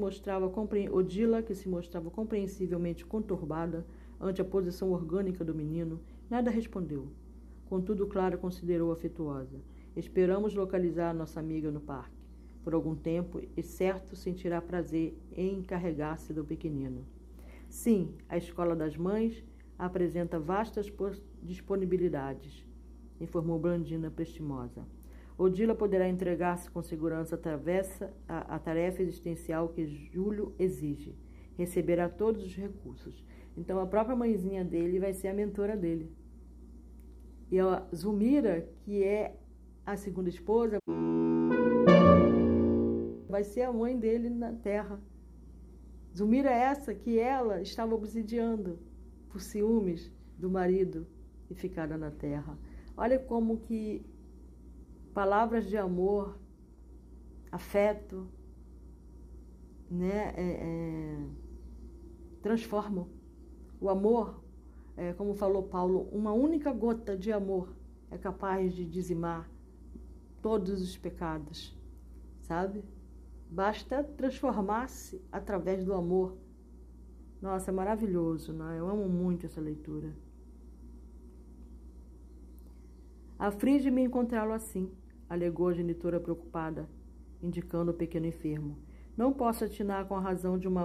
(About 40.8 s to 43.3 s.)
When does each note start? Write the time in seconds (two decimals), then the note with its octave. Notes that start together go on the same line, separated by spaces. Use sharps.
40.88 E2
41.50 A#1 B4
41.87 A#1 F3 C#5 D5
42.05 F2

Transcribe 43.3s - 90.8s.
vai ser a mãe dele na terra. Zumira é essa que ela estava obsidiando por ciúmes do marido e ficada na terra. Olha como que palavras de amor afeto, né, é, é, transformam. O amor, é, como falou Paulo, uma única gota de amor é capaz de dizimar todos os pecados, sabe? Basta transformar-se através do amor. Nossa, é maravilhoso, né? Eu amo muito essa leitura. Aflige-me encontrá-lo assim, alegou a genitora preocupada indicando o pequeno enfermo. Não posso atinar com a razão de uma